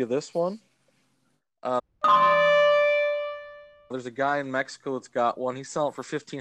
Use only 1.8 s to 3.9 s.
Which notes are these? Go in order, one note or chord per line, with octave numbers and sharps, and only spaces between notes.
D5 C6 D#6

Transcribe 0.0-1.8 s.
of this one, uh,